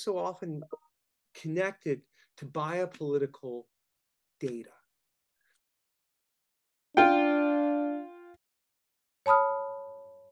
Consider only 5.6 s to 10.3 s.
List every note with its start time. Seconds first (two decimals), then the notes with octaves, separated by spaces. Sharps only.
6.97 D4 F4 G5
9.26 C#5 A5 B5 D#6 F6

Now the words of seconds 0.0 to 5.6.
so often connected to biopolitical data,